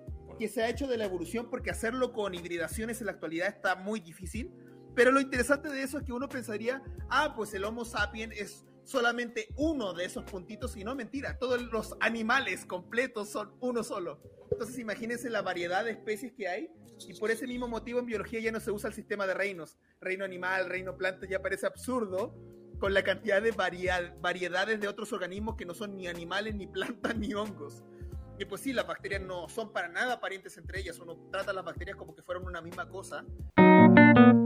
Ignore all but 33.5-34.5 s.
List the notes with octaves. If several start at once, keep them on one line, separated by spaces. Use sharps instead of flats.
F#3 D#4
A#2
A#2 D4
A#3 B3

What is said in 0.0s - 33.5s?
que se ha hecho de la evolución, porque hacerlo con hibridaciones en la actualidad está muy difícil. Pero lo interesante de eso es que uno pensaría, ah, pues el Homo sapiens es solamente uno de esos puntitos y no mentira, todos los animales completos son uno solo. Entonces imagínense la variedad de especies que hay y por ese mismo motivo en biología ya no se usa el sistema de reinos. Reino animal, reino planta ya parece absurdo con la cantidad de variedades de otros organismos que no son ni animales, ni plantas, ni hongos. Y pues sí, las bacterias no son para nada parientes entre ellas, uno trata a las bacterias como que fueran una misma cosa.